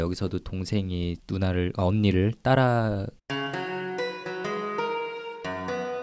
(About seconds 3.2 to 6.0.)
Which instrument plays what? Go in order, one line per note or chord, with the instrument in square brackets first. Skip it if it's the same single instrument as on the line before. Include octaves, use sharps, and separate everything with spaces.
[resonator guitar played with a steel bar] C#3
F#3
B4
F#3
G#3
A#4
F#2
B3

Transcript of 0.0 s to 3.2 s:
여기서도 동생이 누나를 아, 언니를 따라